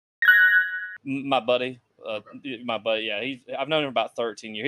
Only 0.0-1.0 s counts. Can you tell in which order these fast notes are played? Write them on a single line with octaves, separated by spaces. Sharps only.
A#6 G#6 F#6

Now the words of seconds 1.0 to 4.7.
my buddy uh, my buddy yeah he's i've known him about 13 years.